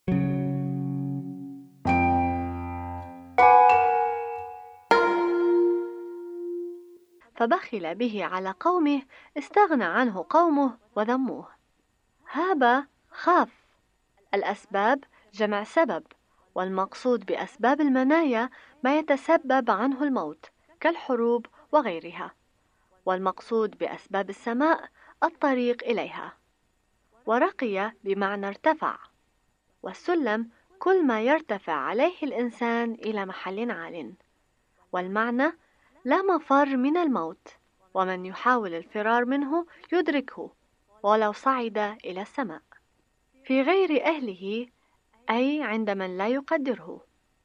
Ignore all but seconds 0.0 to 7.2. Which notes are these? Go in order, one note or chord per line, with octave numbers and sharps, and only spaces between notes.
C#3 F#3
F2 G5 D7
B4 F#5 G#5 B5 D6
A#4 E7
F4 A#4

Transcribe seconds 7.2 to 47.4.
فبخل به على قومه استغنى عنه قومه وذموه. هاب خاف الأسباب جمع سبب والمقصود بأسباب المنايا ما يتسبب عنه الموت كالحروب وغيرها والمقصود بأسباب السماء الطريق إليها. ورقي بمعنى ارتفع والسلم كل ما يرتفع عليه الإنسان إلى محل عال. والمعنى لا مفر من الموت ومن يحاول الفرار منه يدركه ولو صعد إلى السماء. في غير أهله أي عند من لا يقدره.